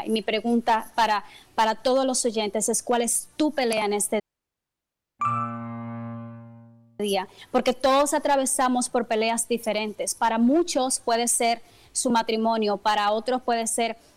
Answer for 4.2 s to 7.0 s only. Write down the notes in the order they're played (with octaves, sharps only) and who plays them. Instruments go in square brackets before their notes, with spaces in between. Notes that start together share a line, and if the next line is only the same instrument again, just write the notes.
[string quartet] A#2 [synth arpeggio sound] D6 E6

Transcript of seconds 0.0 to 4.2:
Y mi pregunta para, para todos los oyentes es cuál es tu pelea en este